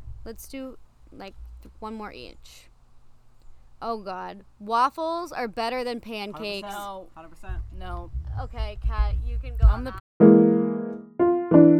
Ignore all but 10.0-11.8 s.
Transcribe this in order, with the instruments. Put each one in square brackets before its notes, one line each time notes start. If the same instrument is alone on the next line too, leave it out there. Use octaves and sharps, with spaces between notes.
[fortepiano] E3 G#3 A#3
F4
E3 D4